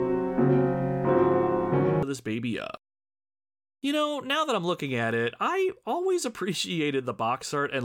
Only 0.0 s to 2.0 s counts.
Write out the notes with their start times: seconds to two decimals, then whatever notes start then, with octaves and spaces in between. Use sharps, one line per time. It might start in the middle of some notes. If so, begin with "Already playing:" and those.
Already playing: C3 F#3 C4 F#4
0.38 C#3 F#3 C4
1.04 G#2 F3 C4 F#4
1.71 D#3 F#3 C#4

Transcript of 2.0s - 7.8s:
this baby up. You know, now that I'm looking at it, I always appreciated the box art and